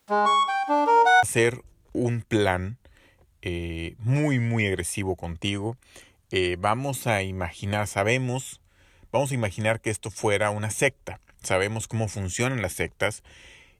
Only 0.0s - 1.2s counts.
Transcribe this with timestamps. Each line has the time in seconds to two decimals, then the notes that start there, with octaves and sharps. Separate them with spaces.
0.10 G#3
0.26 C#6
0.48 G5
0.69 D4
0.87 A#4
1.06 F#5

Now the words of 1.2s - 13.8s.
hacer un plan eh, muy, muy agresivo contigo. Eh, vamos a imaginar, sabemos, vamos a imaginar que esto fuera una secta. Sabemos cómo funcionan las sectas